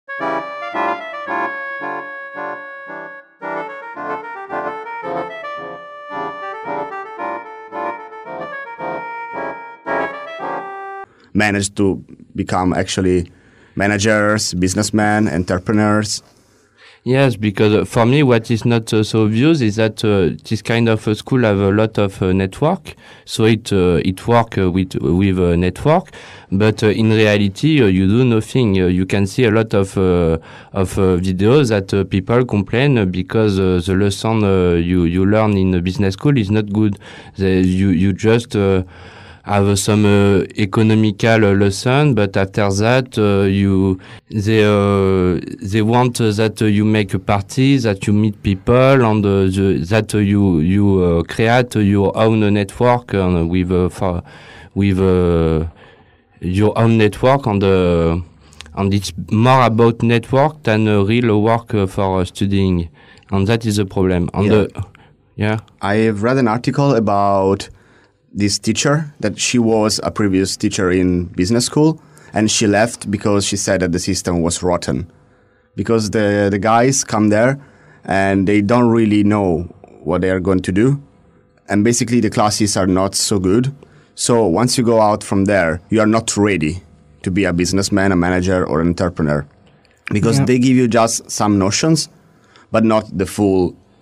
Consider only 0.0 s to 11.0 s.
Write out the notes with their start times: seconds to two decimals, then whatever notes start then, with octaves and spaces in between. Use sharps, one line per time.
0.08 C#5
0.19 C#3 E3 G3 C#4 E4 D5
0.62 F5
0.73 A2 G3 D4 F4 E5
0.87 F5
1.00 E5
1.13 D5
1.26 A2 G3 D4 F4 C#5
1.80 D3 G3 D4 F4
2.35 D3 G3 D4 F4
2.87 E3 G3 D4
3.41 E3 G3 D4 A#4
3.55 A4
3.68 C#5
3.81 A#4
3.95 F2 D3 A3 D4 F4
4.09 A4
4.22 A#4
4.35 G4
4.49 F2 D3 A3 D4 F4 G4
4.67 A4
4.85 A#4
5.02 E2 C#3 F3 A4
5.16 A4
5.30 E5
5.43 D5
5.56 E2 C#3 F3
6.10 E2 C#3 G3 D4
6.42 G4
6.53 A4
6.64 E2 C#3 G3 D4 A#4
6.77 A4
6.91 G4
7.05 A4
7.17 A2 G3 D4 F4 A#4
7.44 A4
7.71 A2 G3 D4 F4 A4
7.84 A#4
7.98 A4
8.11 A4
8.25 E2 D3 F3 A3 A#4
8.40 D5
8.52 C#5
8.65 A#4
8.78 E2 D3 F3 A3 A#4
9.32 F2 C#3 G3 C#4 E4
9.86 F2 C#3 G3 C#4 E4 A#4
9.99 C#5
10.13 D5
10.26 E5
10.39 D3 F3 A#3 C#4 G4